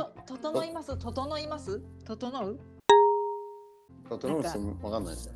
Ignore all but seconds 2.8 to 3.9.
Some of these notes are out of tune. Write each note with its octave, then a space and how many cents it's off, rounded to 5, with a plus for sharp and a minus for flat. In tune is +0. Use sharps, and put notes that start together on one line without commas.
G#4 -20 A#5 +0